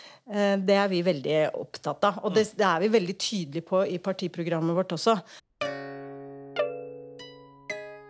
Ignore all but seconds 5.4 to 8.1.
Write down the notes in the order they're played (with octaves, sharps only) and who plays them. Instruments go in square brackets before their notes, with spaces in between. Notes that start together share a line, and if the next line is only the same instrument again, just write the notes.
[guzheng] C#3 F#4 [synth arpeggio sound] D5
[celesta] A4 B4 E7 [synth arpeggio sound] D5 F5
[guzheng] B5
[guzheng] G#4 [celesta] D#5 [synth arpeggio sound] B6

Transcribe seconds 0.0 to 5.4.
Eh, det er vi veldig opptatt av. Og det, det, er vi veldig tydelige på i partiprogrammet vårt også.